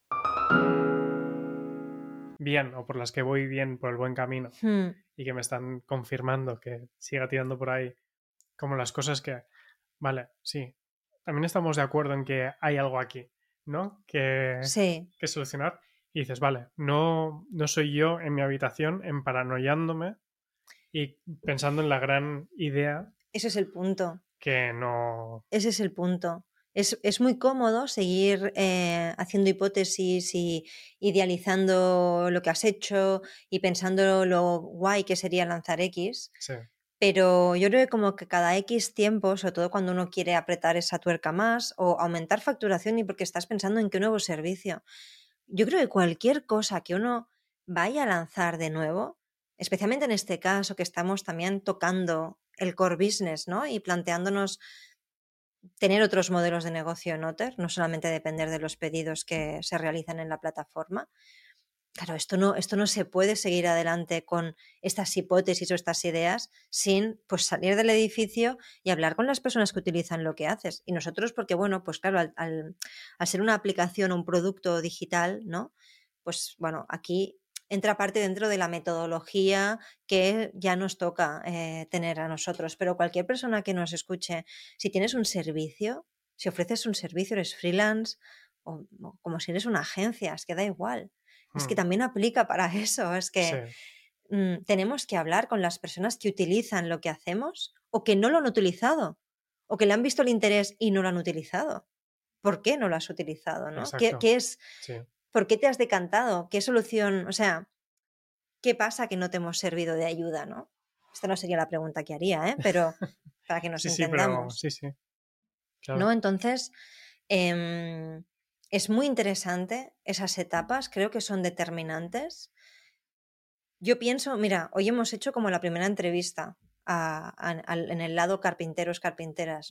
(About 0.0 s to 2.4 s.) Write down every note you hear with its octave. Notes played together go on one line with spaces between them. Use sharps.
D6
D#6
E6
C#3 E3 G#3 B3 F6